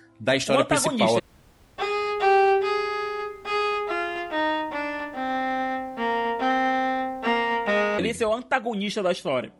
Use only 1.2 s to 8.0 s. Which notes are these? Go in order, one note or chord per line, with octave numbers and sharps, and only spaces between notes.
G#4
G4
G#4
G#4
F4
D#4
D4
C4
A#3
C4
A#3
G#3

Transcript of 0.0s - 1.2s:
da O história antagonista, principal.